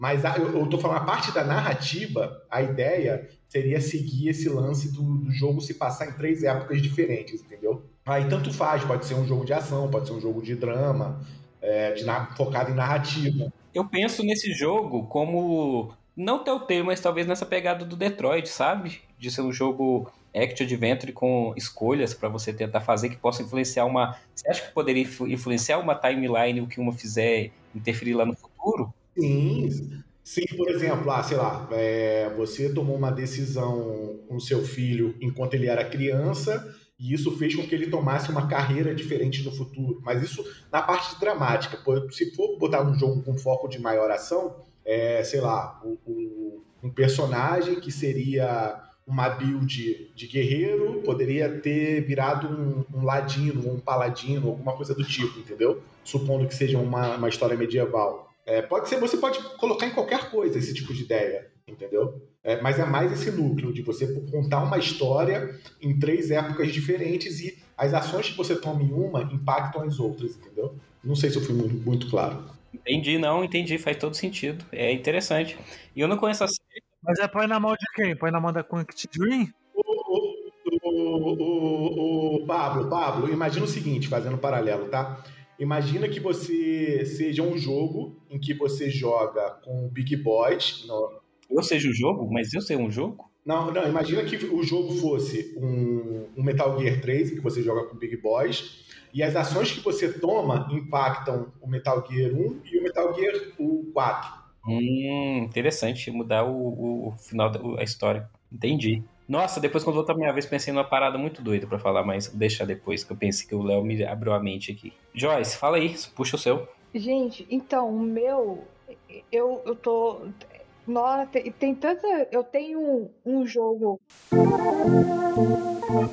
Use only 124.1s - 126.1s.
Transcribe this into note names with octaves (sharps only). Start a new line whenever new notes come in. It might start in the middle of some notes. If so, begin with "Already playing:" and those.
C3 F3 A3 F4 A4
G4 A#4
F4 A4
D#4 G4
C3 F3 A3 F4
A#2 A3
A#4
A#2 A3 F4 A4
D#5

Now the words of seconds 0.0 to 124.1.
Mas a, eu, eu tô falando, a parte da narrativa, a ideia seria seguir esse lance do, do jogo se passar em três épocas diferentes, entendeu? Aí tanto faz, pode ser um jogo de ação, pode ser um jogo de drama, é, de, focado em narrativa. Eu penso nesse jogo como não Telltale, mas talvez nessa pegada do Detroit, sabe? De ser um jogo action adventure com escolhas para você tentar fazer que possa influenciar uma. Você acha que poderia influenciar uma timeline o que uma fizer interferir lá no futuro? Sim. Sim, por exemplo, ah, sei lá, é, você tomou uma decisão com seu filho enquanto ele era criança e isso fez com que ele tomasse uma carreira diferente no futuro. Mas isso na parte dramática. Se for botar um jogo com foco de maior ação, é, sei lá, um, um personagem que seria uma build de guerreiro poderia ter virado um, um, ladino, um paladino, alguma coisa do tipo, entendeu? Supondo que seja uma, uma história medieval. É, pode ser, você pode colocar em qualquer coisa esse tipo de ideia, entendeu? É, mas é mais esse núcleo de você contar uma história em três épocas diferentes e as ações que você toma em uma impactam as outras, entendeu? Não sei se eu fui muito, muito claro. Entendi, não, entendi, faz todo sentido. É interessante. E eu não conheço a série. Mas é põe na mão de quem? Põe na mão da Quantic Dream? O, o, o, o Pablo, Pablo, imagina o seguinte, fazendo um paralelo, tá? Imagina que você seja um jogo em que você joga com Big Boys. No... Eu seja um jogo? Mas eu sei um jogo? Não, não, imagina que o jogo fosse um, um Metal Gear 3, em que você joga com Big Boys, e as ações que você toma impactam o Metal Gear 1 e o Metal Gear 4. Hum, interessante mudar o, o, o final da a história. Entendi. Nossa, depois quando voltar a minha vez pensei numa parada muito doida para falar, mas deixa depois, que eu pensei que o Léo me abriu a mente aqui. Joyce, fala aí, puxa o seu. Gente, então, o meu, eu, eu tô. Nossa, tem, tem tanta. Eu tenho um, um jogo.